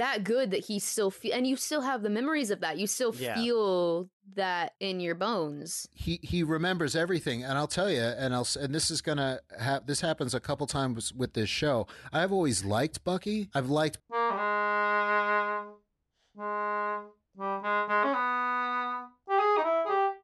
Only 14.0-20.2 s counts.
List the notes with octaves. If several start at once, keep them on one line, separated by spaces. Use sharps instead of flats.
A#3
G3
G#3
G#3
G3
G#3
G#3
C#4
B3
G4
G#4
D#4
E4
G#4
G4